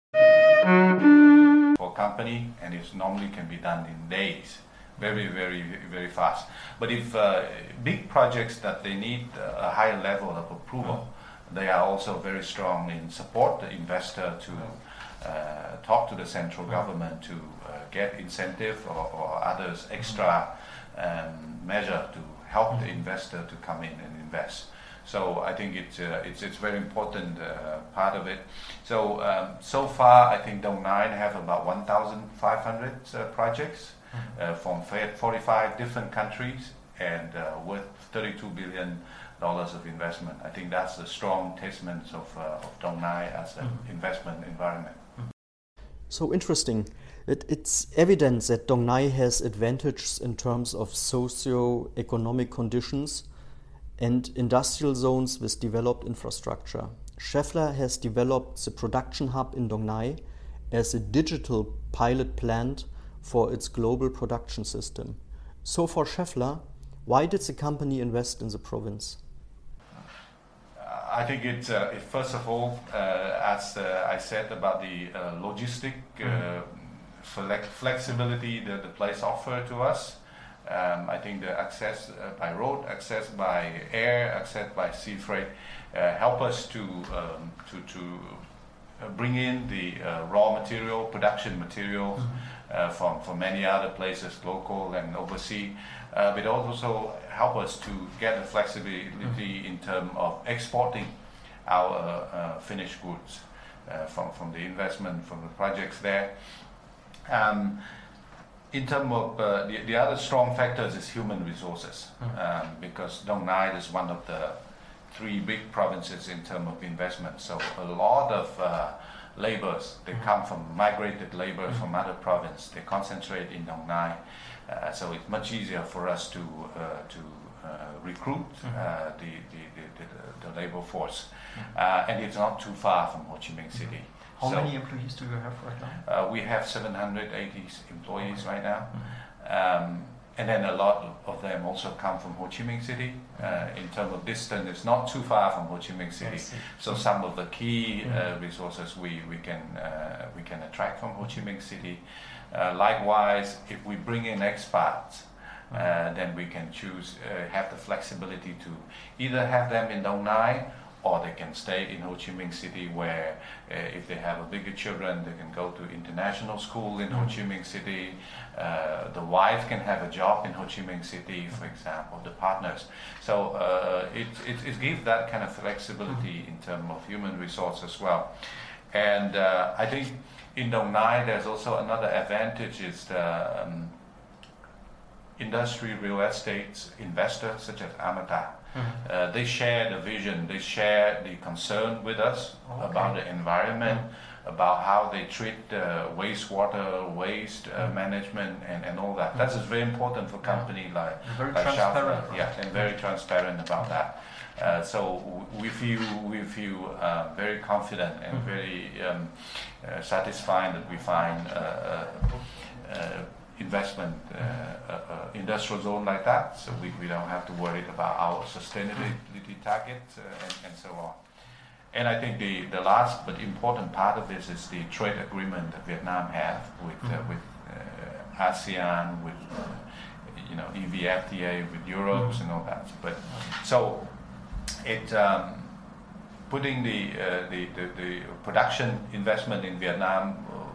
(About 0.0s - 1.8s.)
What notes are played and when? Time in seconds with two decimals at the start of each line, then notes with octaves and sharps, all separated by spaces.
0.16 D#5
0.65 F#3
1.00 D4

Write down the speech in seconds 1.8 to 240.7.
for company, and it normally can be done in days, very very very fast. But if big projects that they need a higher level of approval, mm. they are also very strong in support the investor to. Uh, talk to the central government to uh, get incentive or, or others extra um, measure to help the investor to come in and invest. So I think it's uh, it's it's very important uh, part of it. So um, so far, I think Dong Nai have about 1,500 uh, projects mm-hmm. uh, from 45 different countries and uh, worth 32 billion dollars of investment. I think that's a strong testament of uh, of Dong Nai as an mm-hmm. investment environment. So interesting. It, it's evident that Dong Nai has advantages in terms of socio-economic conditions and industrial zones with developed infrastructure. Schaeffler has developed the production hub in Dong Nai as a digital pilot plant for its global production system. So, for Schaeffler, why did the company invest in the province? I think it, uh, it first of all, uh, as uh, I said about the uh, logistic mm. flexibility that the place offered to us, um, I think the access uh, by road, access by air, access by sea freight uh, help us to um, to to uh, bring in the uh, raw material, production materials mm-hmm. uh, from from many other places, local and overseas. Uh, but also help us to get the flexibility mm-hmm. in terms of exporting our finished goods from from the investment from the projects there. Um, in terms of uh, the, the other strong factors is human resources mm-hmm. um, because Dong Nai is one of the three big provinces in terms of investment. So a lot of uh, laborers they mm-hmm. come from migrated labor mm-hmm. from other provinces. They concentrate in Dong Nai, uh, so it's much easier for us to uh, to uh, recruit mm-hmm. uh, the, the, the, the, the labor force, mm-hmm. and it's not too far from Ho Chi Minh City. How so, many employees do you have right now? Uh, we have 780 employees right now. Mm-hmm. Um, and then a lot of them also come from Ho Chi Minh City. Uh, in terms of distance, it's not too far from Ho Chi Minh City. So some of the key uh, mm-hmm. resources we, we can uh, we can attract from Ho Chi Minh City. Uh, likewise, if we bring in expats, uh, mm-hmm. then we can choose uh, have the flexibility to either have them in Dong Nai or they can stay in Ho Chi Minh City where uh, if they have a bigger children they can go to international school in Ho Chi Minh City. Uh, the wife can have a job in Ho Chi Minh City for example the partners. So uh, it, it, it, gives that kind of flexibility in terms of human resource as well. And uh, I think in Dong Nai there's also another advantage is the um, industry real estate investors such as Amata Mm-hmm. Uh, they share the vision, they share the concern with us okay. about the environment, mm-hmm. about how they treat uh, wastewater, waste uh, mm-hmm. management, and, and all that. That's very important for company yeah. like, very like transparent. Right? Yeah, and very transparent about that. Uh, so we feel we feel uh, very confident and mm-hmm. very um, uh, satisfied that we find uh, uh, investment uh, uh, uh, industrial zone like that, so we, we don't have to worry about our sustainability targets and, and so on. And I think the, the last but important part of this is the trade agreement that Vietnam has with mm-hmm. with ASEAN, with you know EVFTA, with Europe mm-hmm. and all that. But so it. Um, putting the, uh, the, the, the, production investment in Vietnam